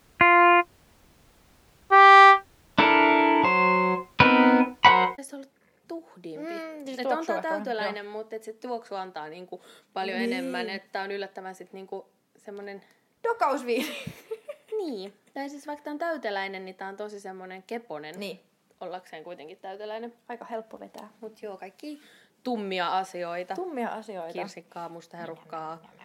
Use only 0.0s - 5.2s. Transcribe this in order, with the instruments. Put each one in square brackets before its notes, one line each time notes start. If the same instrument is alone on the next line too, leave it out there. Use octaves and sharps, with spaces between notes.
[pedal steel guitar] F4
[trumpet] G4
[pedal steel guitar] D4 E4 A4 A#4
F#3 C5
B3 C4 D#4 A#4 B4
F#3 A#4 C5 F#5 B5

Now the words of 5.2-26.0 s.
olisi ollut tuhdimpi. Mm, siis että on tää täyteläinen, mutta et se tuoksu antaa niinku paljon Niin. enemmän. Että on yllättävän sit niinku semmonen... Dokausviini. Niin. Tai siis vaikka tää on täyteläinen, niin tää on tosi semmonen keponen. niin. Ollakseen kuitenkin täyteläinen. Aika helppo vetää. Mut joo, kaikki tummia asioita. Tummia asioita. Kirsikkaa, mustaherukkaa,